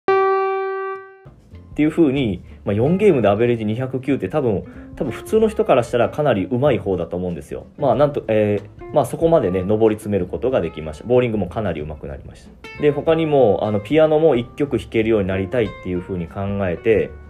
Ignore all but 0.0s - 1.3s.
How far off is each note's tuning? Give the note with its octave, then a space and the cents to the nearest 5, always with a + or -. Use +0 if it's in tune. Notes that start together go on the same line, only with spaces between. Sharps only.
G4 -30